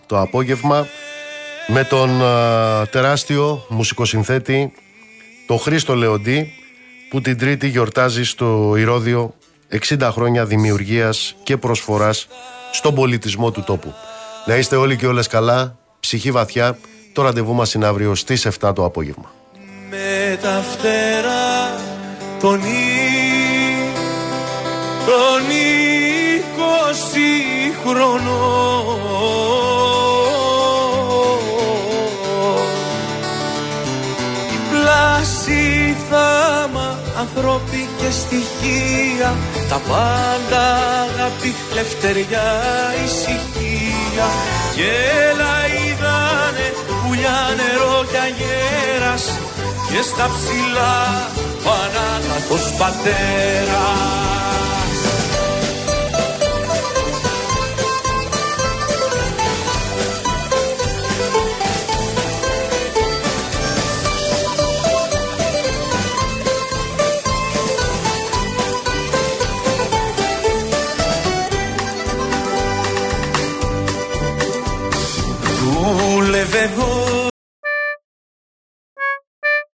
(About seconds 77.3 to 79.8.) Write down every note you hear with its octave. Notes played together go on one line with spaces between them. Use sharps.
D5
C#5
D5